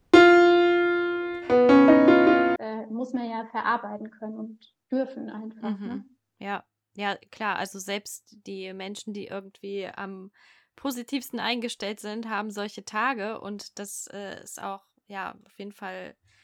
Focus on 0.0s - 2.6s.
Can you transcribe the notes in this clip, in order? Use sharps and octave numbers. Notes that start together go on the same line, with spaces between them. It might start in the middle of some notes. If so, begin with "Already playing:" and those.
F4
B3
C#4
D#4
F4
F4